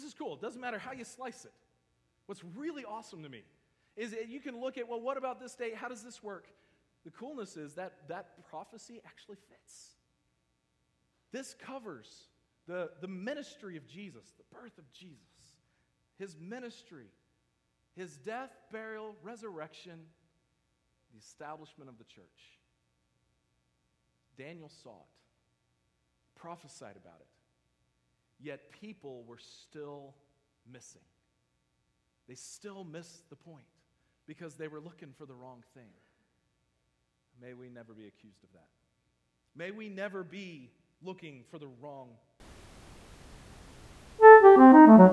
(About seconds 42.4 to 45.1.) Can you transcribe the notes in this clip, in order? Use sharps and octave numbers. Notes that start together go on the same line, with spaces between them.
A4
G4
C4
D#4
A3
F#3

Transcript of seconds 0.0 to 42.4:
is cool. It doesn't matter how you slice it. What's really awesome to me is that you can look at, well, what about this date? How does this work? The coolness is that that prophecy actually fits. This covers the, the ministry of Jesus, the birth of Jesus, his ministry, his death, burial, resurrection, the establishment of the church. Daniel saw it, prophesied about it, yet people were still missing. They still missed the point because they were looking for the wrong thing. May we never be accused of that. May we never be looking for the wrong